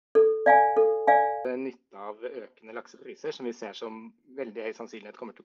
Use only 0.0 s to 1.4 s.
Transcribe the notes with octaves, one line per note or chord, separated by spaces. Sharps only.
A4
D5 F5 G#5
A4
D5 F5 G#5